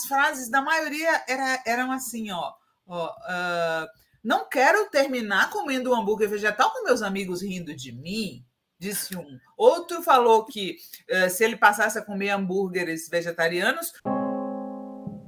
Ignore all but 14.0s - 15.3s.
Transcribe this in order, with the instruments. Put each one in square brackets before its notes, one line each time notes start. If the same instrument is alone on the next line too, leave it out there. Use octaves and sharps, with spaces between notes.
[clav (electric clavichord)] G#3 C4 C#5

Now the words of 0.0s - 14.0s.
frases da maioria era, eram assim, ó, ó uh, não quero terminar comendo um hambúrguer vegetal com meus amigos rindo de mim, disse um. Outro falou que uh, se ele passasse a comer hambúrgueres vegetarianos,